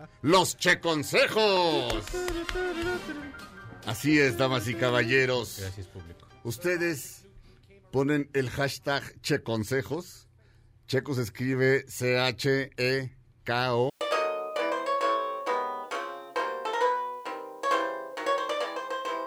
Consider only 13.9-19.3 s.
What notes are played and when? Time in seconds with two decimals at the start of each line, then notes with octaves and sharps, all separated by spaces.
14.01 D5
14.11 D3 F#3 A#3 D#5
14.56 E3 G#3 B3 D5
14.72 C5
14.86 C#5
15.01 C3 E3 A3 C4 C#5
15.46 C3 D#3 G#3 B3
15.91 C#3 F3 C4
16.36 B2 G3 A#3 C5
16.65 A4
16.73 A#4
16.81 B2 F#3 B4
17.25 D#3 G3 C4
17.63 C#5
17.71 C#3 E3 G3 C5
18.17 D#3 F#3
18.26 C#5
18.38 C5
18.49 D5
18.60 E3 G#3 C4 D5
18.76 C5
18.90 C5
19.05 C3 E3 G#3 C5